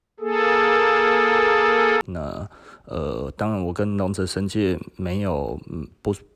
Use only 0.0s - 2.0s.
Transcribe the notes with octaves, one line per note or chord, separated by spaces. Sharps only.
A#3 G#4 A4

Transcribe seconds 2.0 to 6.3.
那呃，当然我跟龙泽神界没有，嗯，不，